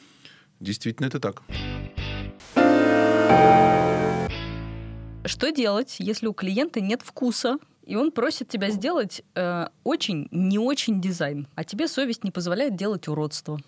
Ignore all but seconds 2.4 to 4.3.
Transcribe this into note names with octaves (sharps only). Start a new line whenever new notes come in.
A2 C4 D4 D#4 F4
F1 D2 G5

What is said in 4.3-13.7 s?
Что делать, если у клиента нет вкуса и он просит тебя сделать э, очень не очень дизайн, а тебе совесть не позволяет делать уродство.